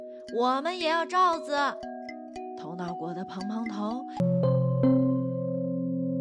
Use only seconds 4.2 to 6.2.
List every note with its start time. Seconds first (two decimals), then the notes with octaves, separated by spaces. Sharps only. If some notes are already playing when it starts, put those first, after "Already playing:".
Already playing: C3 F3 C#5
4.43 C3 C5
4.83 C4 C5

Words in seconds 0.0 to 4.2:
我们也要罩子。”头脑国的蓬蓬头